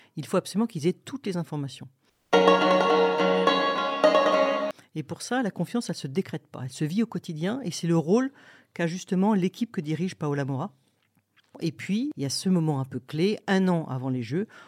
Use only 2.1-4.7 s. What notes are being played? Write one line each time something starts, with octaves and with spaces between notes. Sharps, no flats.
D#3 F#3 C#4 A#4
C#5
D#3 F#3
C#5
A#4
D#3 F#3 C#4
D#3 F#3 C#4
G#3 C#4 C#5
G#3 C#4
G#3 C#4 D#5
C#5
D#5
G#3 C#4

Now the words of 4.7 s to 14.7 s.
Et pour ça, la confiance, elle se décrète pas. Elle se vit au quotidien et c'est le rôle qu'a justement l'équipe que dirige Paola Mora. Et puis, il y a ce moment un peu clé, un an avant les Jeux,